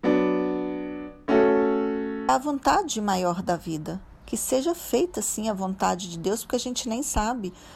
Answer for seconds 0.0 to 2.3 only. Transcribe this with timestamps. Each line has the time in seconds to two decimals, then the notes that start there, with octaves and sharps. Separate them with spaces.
0.03 F#3 B3 D4
1.28 A3 C#4 F#4 A4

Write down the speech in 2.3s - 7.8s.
a vontade maior da vida. Que seja feita sim a vontade de Deus, porque a gente nem sabe